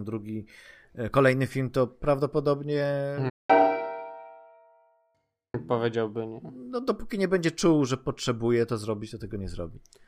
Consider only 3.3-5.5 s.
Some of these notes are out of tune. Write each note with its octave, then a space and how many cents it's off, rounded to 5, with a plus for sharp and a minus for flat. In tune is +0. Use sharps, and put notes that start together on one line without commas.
A#4 +5 E5 +0 G5 -20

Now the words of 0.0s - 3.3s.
drugi, e, kolejny film, to prawdopodobnie.